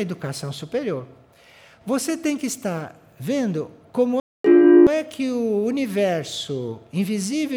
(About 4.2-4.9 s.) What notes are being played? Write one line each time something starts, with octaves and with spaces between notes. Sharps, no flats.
D4 F4 G#4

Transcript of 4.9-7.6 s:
é que o universo invisível